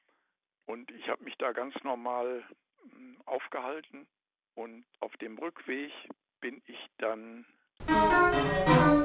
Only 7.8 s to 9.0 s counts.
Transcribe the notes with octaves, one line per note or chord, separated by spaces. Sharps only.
G#3 D#4
F4
C3
F#3
D3 B3 F4
D4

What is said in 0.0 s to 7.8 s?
Und ich habe mich da ganz normal mh, hm, aufgehalten und auf dem Rückweg bin ich dann